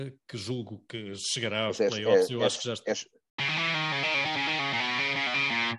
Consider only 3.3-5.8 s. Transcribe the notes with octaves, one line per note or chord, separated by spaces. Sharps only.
C#3
D#3
E3
D#3
C#3
D#3
C#3
D#3
C#3
D#3
C#3
A#2
B2
C#3
C#3
B2
C#3
A#2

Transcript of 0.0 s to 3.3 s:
que julgo que chegará aos és, playoffs. eu és, acho que já és,